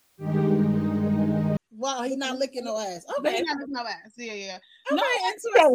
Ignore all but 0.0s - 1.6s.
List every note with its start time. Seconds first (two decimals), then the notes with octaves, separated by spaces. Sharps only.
0.17 G2 D#3 G#3 D#4 G4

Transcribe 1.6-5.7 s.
wow, he not licking no ass. I'm? Okay. He not licking no ass. Yeah, yeah. Okay, No, I interesting.